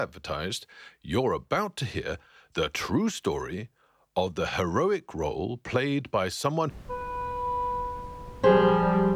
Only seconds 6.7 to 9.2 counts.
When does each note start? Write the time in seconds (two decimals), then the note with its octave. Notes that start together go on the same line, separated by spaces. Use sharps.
6.89 B4
8.43 F3 G3 G4 G#4 C5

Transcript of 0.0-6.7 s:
advertised, you're about to hear the true story of the heroic role played by someone